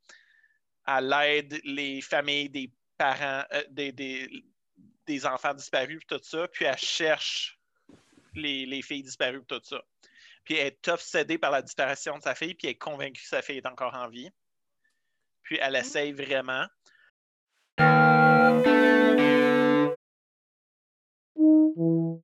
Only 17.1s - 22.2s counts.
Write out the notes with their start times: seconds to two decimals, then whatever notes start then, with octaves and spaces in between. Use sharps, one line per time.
17.79 D#2 D#3 B4 G5 F6
18.66 A3 B3 D4
19.19 D3
21.38 D#4
21.77 E3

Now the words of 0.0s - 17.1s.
elle, aide les familles des parents, euh, des, des, des enfants disparus, puis tout ça, puis elle cherche les, les filles disparues, tout ça. Puis elle est obsédée par la disparition de sa fille, puis elle est convaincue que sa fille est encore en vie. Puis elle essaye vraiment